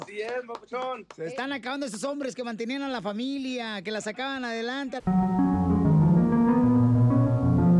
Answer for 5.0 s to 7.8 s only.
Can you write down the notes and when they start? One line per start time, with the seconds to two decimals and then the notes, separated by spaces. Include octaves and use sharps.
5.07 F#3
5.22 F#3
5.39 C#4
5.54 F2
5.70 G#3
5.85 D#3
6.01 F3
6.16 A#3
6.32 A#3
6.49 B3
6.64 A#2
6.80 A#2
6.95 B2
7.10 C#4
7.27 B2
7.43 F2
7.58 F3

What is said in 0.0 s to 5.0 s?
Así es, papuchón. Se están acabando esos hombres que mantenían a la familia, que la sacaban adelante a